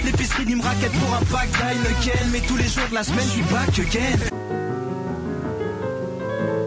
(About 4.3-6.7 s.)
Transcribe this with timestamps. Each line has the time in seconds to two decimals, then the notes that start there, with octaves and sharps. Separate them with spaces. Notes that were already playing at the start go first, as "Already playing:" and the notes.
4.31 G#2 F#4
4.50 D#3 G#3 F#4
4.69 C3
4.88 F#3
5.07 E2
5.26 C#3 G#3
5.44 G#2 A4
5.60 F#3 G#4
5.71 A4
5.82 C3 C5
6.01 F#3
6.19 A2 C5
6.29 C#5
6.39 E3 G#3 C5
6.48 A4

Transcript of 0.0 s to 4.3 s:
L'épicerie d'une raquette pour un pack d'Heineken. Mais tous les jours de la semaine, je suis back again.